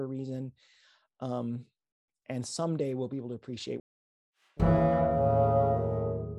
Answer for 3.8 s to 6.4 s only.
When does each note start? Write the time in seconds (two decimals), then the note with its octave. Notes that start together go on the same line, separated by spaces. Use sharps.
4.60 D#2 C#3 E3 G#4
5.14 A2
5.70 F#2